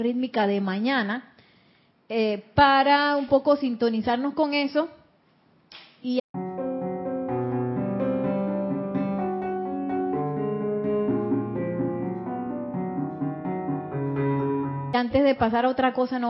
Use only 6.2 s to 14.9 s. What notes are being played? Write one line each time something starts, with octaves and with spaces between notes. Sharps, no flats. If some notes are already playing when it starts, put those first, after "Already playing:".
F#3
C4
F#3
C4
B2
B2
G3
C4
G3
D4
G3
G3
F#4
F#4
C#4
F#4
D3
G#3
G#3
G#3
A#2
A#2
F3
A#2
F#3
B3
D4
F#3
D#3
D#3
F#3
D#3
C#3
C#3
C#3
C#3